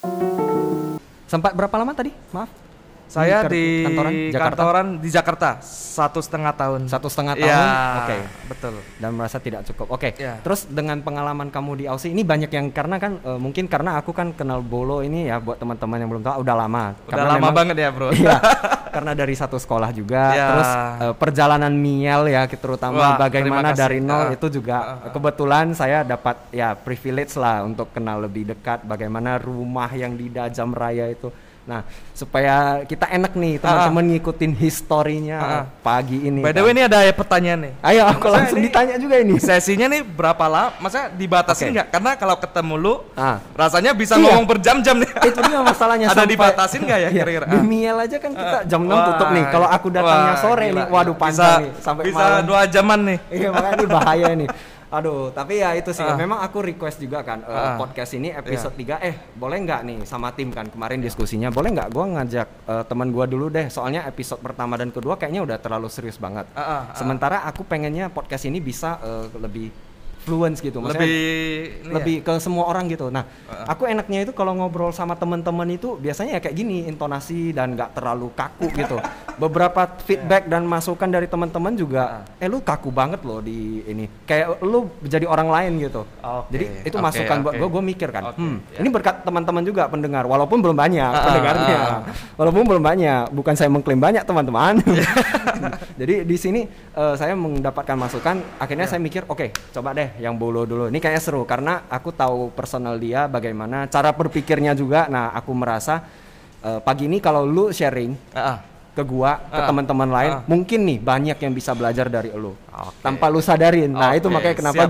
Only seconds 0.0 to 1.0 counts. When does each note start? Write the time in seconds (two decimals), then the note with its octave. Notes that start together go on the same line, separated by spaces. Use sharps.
0.03 F#3 F4
0.20 F#3 F#4
0.38 D#3 A4
0.48 A4
0.55 D#3 F#4
0.72 D#3